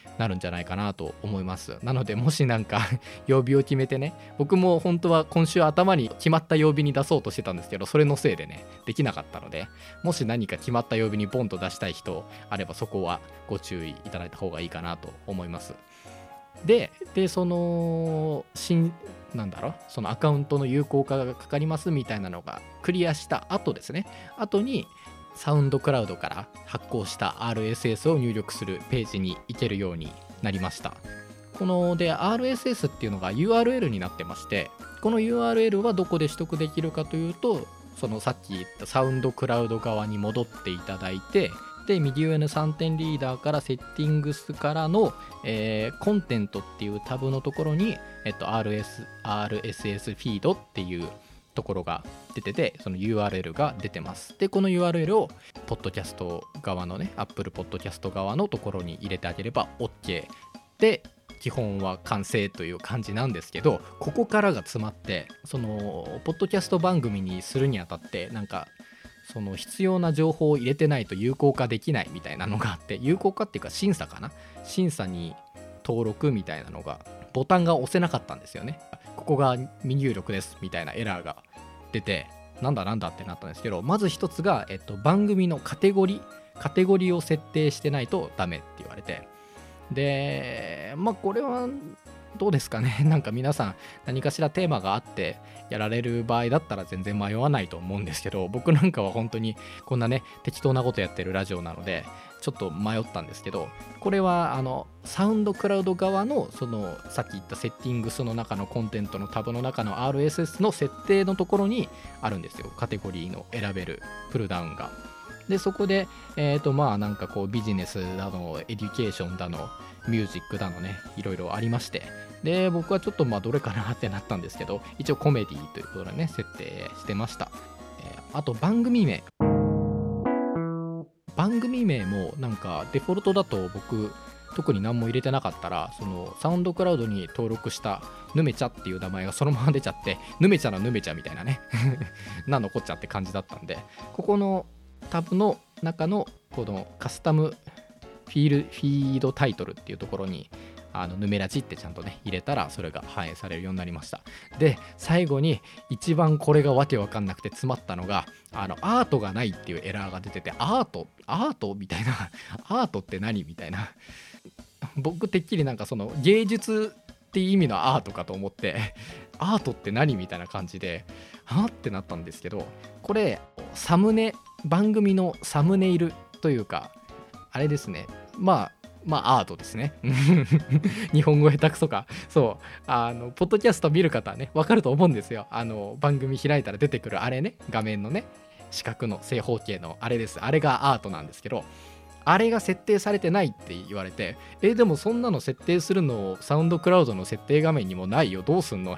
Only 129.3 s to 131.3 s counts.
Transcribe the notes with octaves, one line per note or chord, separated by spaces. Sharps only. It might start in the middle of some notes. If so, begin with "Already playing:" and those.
C#2 G#2 D#3 A#3
B3 C#4 E4
E3